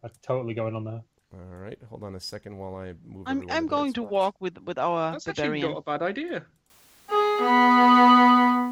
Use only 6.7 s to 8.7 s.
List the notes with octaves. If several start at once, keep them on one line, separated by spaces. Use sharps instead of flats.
G#4
B3